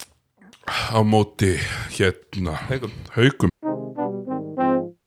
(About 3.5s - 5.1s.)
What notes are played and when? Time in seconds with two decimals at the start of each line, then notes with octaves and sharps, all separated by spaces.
3.64 C3 D#3 G#3 C4 D#4
3.96 B2 G3 B3 D4
4.26 G#2 D#3 G3 C4
4.58 G#2 F3 G#3 C4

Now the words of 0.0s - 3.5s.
á móti hérna. Haukum.